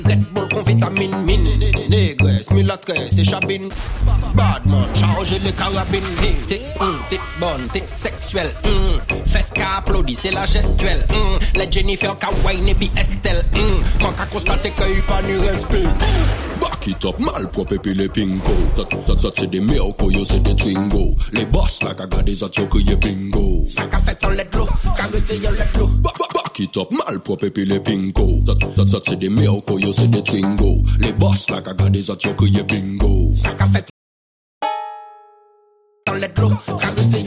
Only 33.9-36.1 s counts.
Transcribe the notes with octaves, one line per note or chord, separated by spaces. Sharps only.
G#4 A4 D#5